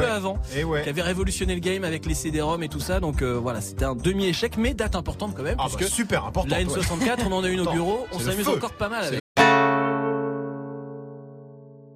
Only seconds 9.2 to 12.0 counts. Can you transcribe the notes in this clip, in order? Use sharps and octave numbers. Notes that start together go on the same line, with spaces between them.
C#3 A3 F#4 A4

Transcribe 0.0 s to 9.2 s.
peu avant, Et ouais. qui avait révolutionné le game avec les CD-ROM et tout ça. Donc euh, voilà, c'était un demi-échec, mais date importante quand même, Ah puisque bah, super important. la ouais. N64, on en a une au bureau, on s'amuse encore pas mal C'est avec.